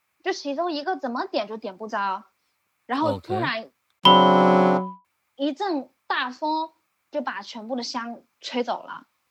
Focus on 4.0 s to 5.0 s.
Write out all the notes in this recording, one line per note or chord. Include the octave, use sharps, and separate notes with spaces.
C#3 F#3 C4 D4 B5 G7